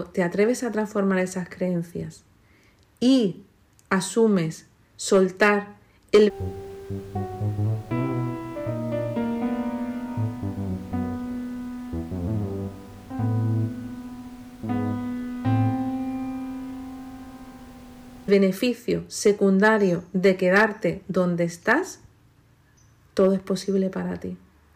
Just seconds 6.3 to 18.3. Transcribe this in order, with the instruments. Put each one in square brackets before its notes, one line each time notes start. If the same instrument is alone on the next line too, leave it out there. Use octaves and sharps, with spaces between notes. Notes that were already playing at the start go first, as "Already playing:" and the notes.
Already playing: [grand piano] G4
[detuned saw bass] F#2
G2
[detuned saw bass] G2 [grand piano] F#4
[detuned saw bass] G#2
G#2
A2
[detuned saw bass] B2 [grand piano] E4
[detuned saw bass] C3
B2
[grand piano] D4
[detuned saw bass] A#2 [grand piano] D#4
[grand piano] D4
A#3
B3
[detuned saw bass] A2
G2
G2
F#2
[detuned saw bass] F#2 [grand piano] B3
[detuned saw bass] E2
F#2
F2
A2
G#2
G2
[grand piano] C4
[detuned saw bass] A2 [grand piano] B3
[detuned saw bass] A2
[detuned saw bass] G#2 [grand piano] B3
[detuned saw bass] A2 [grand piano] C4